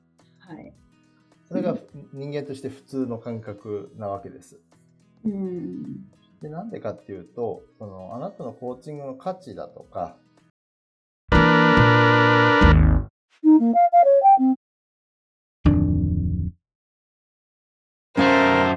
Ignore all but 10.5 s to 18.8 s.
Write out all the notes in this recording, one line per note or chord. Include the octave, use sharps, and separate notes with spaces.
E3 A#3 D4 A#4 B4
A#2
G#1 D#2
D#4
A#3
F5
F5
C#5
G5
C4
D1 F2 D#3 D4
F#2 A3 C#4 A#4 C5 F5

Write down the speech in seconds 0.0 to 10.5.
はい。それが人間として普通の感覚なわけです。うん。で、なんでかっていうと、その、あなたのコーチングの価値だとか、